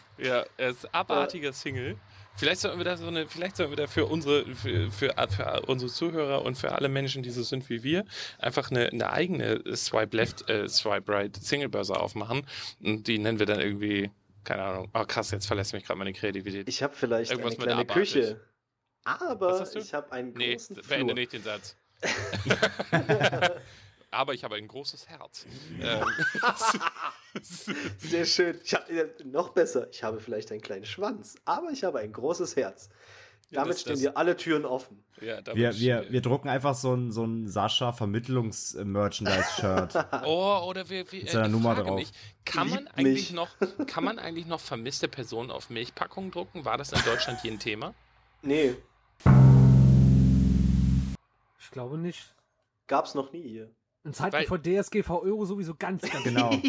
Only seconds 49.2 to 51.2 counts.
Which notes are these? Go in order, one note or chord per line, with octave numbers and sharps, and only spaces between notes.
F1 C2